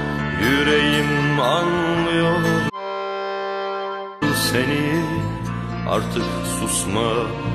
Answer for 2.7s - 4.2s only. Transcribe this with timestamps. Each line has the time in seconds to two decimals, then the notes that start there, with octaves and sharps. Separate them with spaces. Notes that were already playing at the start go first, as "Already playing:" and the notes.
2.73 G3 C6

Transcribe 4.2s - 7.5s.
seni. Artık susma